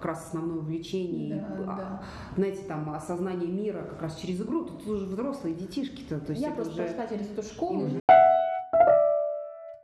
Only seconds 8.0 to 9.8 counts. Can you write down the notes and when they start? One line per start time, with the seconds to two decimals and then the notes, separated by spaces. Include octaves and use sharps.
8.09 E5 F#5
8.73 E5
8.80 F5
8.87 D5 E5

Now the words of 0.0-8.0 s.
как раз основное увлечение, и, Да, а, да. знаете, там, осознание мира как раз через игру, тут уже взрослые детишки-то. То есть Я просто уже... прошла через эту школу, Мгм.